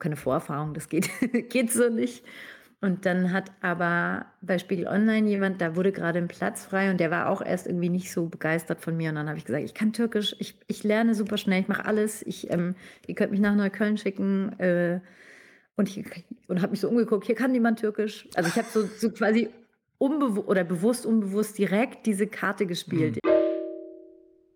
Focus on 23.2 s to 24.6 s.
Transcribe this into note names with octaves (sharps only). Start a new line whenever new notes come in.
E4 F#4 A#4 D5 D#5